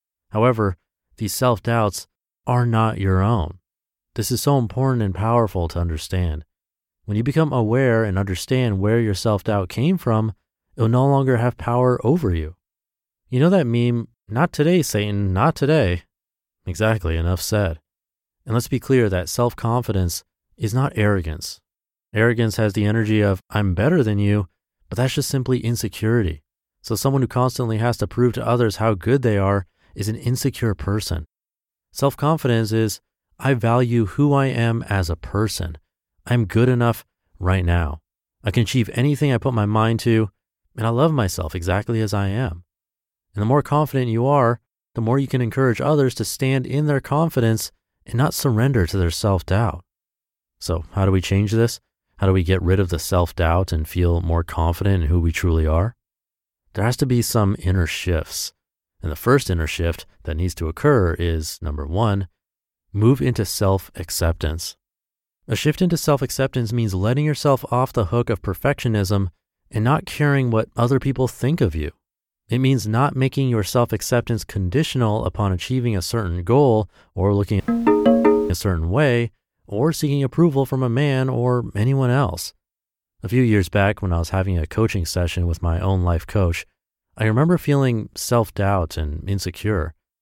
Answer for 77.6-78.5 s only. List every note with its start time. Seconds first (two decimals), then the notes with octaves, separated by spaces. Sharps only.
77.68 A#3
77.87 D#4 G#4
78.06 A#3 C#5
78.25 D#4 G#4